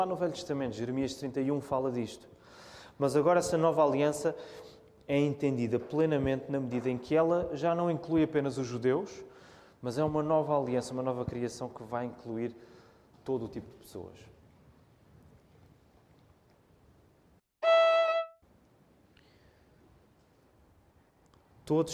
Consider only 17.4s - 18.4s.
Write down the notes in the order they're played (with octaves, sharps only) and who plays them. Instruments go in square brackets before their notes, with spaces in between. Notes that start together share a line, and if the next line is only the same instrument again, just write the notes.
[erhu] E5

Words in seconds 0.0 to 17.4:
no Velho Testamento, Jeremias 31 fala disto. Mas agora essa nova aliança é entendida plenamente na medida em que ela já não inclui apenas os judeus, mas é uma nova aliança, uma nova criação que vai incluir todo o tipo de pessoas.